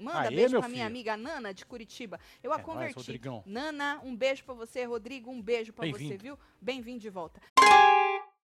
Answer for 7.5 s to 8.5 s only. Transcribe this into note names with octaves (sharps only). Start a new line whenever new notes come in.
G4 G#4 G#5 C6